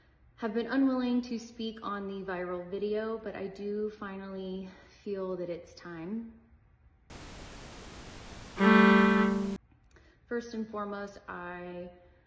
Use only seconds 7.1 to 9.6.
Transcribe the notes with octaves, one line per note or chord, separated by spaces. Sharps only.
G3 A3